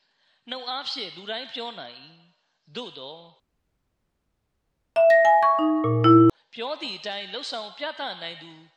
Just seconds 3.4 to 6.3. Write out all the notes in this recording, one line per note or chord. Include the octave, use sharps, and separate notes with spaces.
E5
A#6
G#5
C#6
D#4
A#2
E4